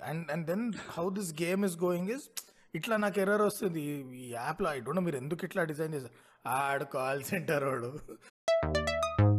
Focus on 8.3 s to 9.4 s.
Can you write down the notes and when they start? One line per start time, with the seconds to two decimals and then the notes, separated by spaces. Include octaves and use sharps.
8.48 E5
8.63 D#2
8.75 D5
8.87 E5
9.03 D#6
9.19 G#2